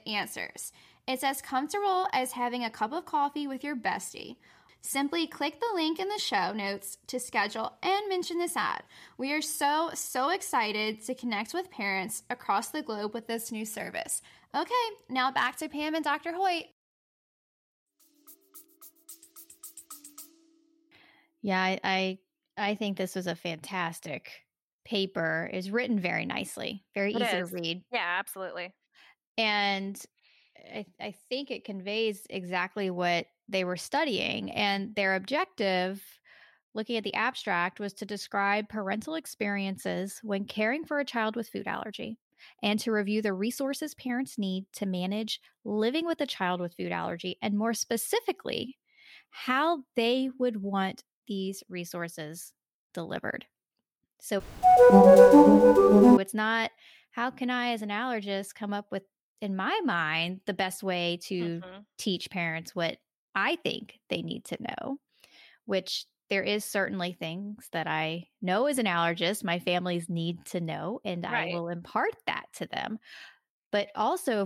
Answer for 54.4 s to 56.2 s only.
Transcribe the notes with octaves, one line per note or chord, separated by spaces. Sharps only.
F#5
B4
G3
C#5
B4
D4
G#3
B4
G4
G#3
B3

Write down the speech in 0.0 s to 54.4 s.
answers. It's as comfortable as having a cup of coffee with your bestie. Simply click the link in the show notes to schedule and mention this ad. We are so, so excited to connect with parents across the globe with this new service. Okay, now back to Pam and Dr. Hoyt. Yeah, I, I, I think this was a fantastic paper. Is written very nicely, very It easy is. to read, Yeah, absolutely. and I, I think it conveys exactly what they were studying. And their objective, looking at the abstract, was to describe parental experiences when caring for a child with food allergy and to review the resources parents need to manage living with a child with food allergy, and more specifically, how they would want these resources delivered. So